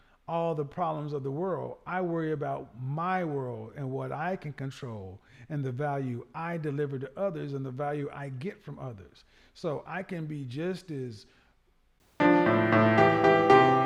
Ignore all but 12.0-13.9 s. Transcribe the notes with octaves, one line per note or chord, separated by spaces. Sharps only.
F3 D4
A2
A2
E3 G4
E3 G4
C3 G4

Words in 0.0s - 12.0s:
all the problems of the world. I worry about my world and what I can control and the value I deliver to others and the value I get from others. So I can be just as